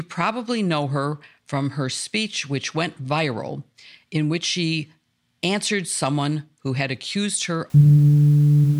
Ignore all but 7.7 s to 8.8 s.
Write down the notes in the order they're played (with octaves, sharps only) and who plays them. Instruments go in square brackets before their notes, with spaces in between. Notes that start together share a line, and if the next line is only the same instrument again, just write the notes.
[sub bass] D3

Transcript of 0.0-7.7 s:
probably know her from her speech, which went viral, in which she answered someone who had accused her